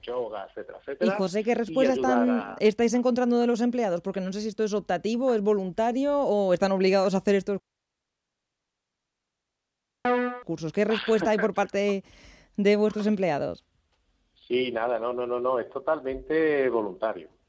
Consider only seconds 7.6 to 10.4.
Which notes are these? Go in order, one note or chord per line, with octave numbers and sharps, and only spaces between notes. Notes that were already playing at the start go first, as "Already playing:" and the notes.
B3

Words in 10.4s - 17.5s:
cursos. ¿Qué respuesta hay por parte de vuestros empleados? Sí, nada, no, no, no, no, es totalmente voluntario.